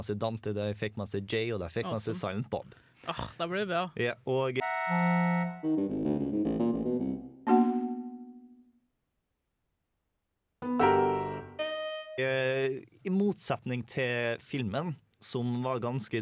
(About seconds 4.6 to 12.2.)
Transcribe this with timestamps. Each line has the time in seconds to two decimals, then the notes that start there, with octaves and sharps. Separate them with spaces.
4.61 E5 F#5 A#5
4.90 F3
5.63 D#3
5.77 G2
5.89 G#1
6.04 D2
6.19 C#2
6.32 G#2
6.44 A1
6.59 A#2
6.73 A1
6.85 B2
6.99 C2
7.47 A#3 B3 D4 F#4 F#5
10.62 B3
10.79 G1 F#4 G4 A4 A#4 E6
11.59 D#5